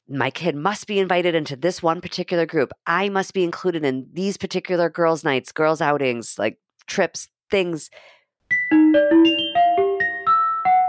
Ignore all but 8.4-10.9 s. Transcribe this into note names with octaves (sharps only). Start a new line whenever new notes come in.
B6
D#4
D5
E4
F7
G7
F5
G4
A#6
E6
F#5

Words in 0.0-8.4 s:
My kid must be invited into this one particular group. I must be included in these particular girls' nights, girls' outings, like trips, things.